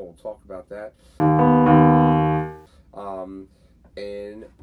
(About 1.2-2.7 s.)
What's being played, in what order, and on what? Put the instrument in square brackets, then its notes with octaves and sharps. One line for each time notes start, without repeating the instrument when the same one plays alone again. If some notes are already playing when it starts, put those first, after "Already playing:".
Already playing: [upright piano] D#2
B3
D#2